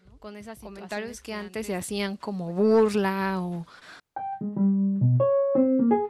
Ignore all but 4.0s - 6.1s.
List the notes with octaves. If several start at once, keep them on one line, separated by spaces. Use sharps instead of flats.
G5
G#3
G3
B2
C#5
C4
A#3
G#4